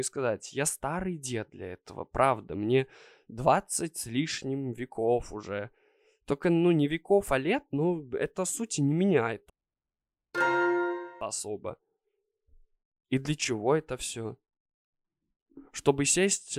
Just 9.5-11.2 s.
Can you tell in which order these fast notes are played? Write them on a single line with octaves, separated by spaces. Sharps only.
F4 C5 A#5